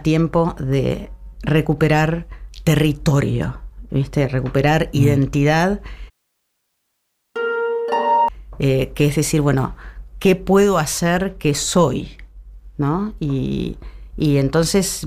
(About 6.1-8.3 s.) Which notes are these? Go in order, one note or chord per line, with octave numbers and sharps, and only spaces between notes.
A#4
D5 A#5